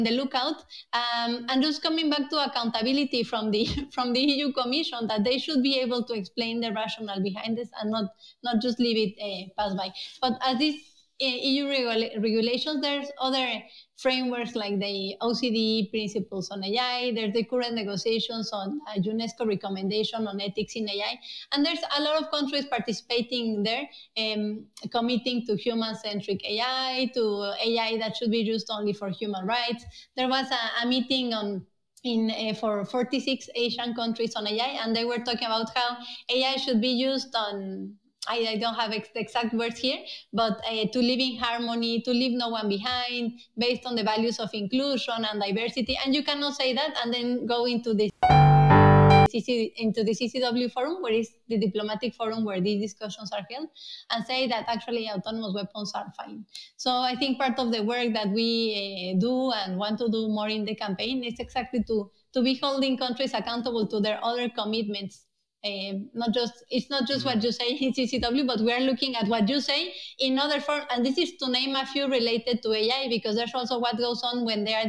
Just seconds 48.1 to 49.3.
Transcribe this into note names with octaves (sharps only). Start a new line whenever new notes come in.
F#5
G1 G5
G2 D3
G5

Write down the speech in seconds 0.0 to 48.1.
the lookout. Um, and just coming back to accountability from the from the EU Commission, that they should be able to explain the rationale behind this and not not just leave it uh, pass by. But as this uh, EU regula- regulations, there's other frameworks like the OCDE principles on AI. There's the current negotiations on a UNESCO recommendation on ethics in AI. And there's a lot of countries participating there, um, committing to human-centric AI, to AI that should be used only for human rights. There was a, a meeting on in uh, for 46 Asian countries on AI, and they were talking about how AI should be used on I, I, don't have ex- exact words here, but uh, to live in harmony, to leave no one behind, based on the values of inclusion and diversity. And you cannot say that and then go into the